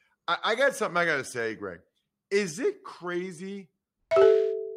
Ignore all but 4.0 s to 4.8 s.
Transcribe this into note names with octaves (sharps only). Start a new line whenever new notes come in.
E5
G4
A4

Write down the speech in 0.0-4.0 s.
I, I got something I got to say, Greg. Is it crazy